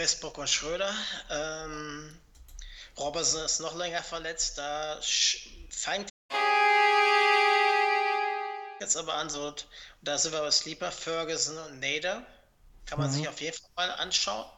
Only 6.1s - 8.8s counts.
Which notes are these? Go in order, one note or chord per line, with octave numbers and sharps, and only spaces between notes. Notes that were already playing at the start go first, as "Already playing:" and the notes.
G4 G#4